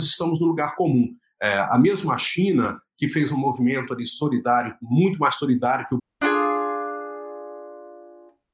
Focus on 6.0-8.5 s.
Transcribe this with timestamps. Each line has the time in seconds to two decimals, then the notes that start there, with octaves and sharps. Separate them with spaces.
6.21 D4 F4 F#4 G#4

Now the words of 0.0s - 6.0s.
estamos no lugar comum. É, a mesma China, que fez um movimento ali solidário, muito mais solidário que o